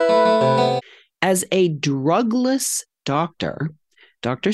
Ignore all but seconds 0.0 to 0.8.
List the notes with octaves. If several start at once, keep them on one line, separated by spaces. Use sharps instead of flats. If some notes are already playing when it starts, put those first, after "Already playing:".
Already playing: E4 B4
A3
A3
C3
B3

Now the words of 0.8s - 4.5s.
As a drugless doctor, Dr.